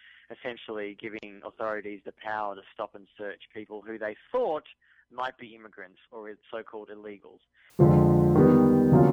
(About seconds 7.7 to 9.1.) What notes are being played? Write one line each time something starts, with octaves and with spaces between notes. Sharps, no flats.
F2 D3 F3 G#3
D#3 G3 B3
D3 F#3 A#3 C#4 F4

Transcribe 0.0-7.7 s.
essentially giving authorities the power to stop and search people who they thought might be immigrants or so-called illegals.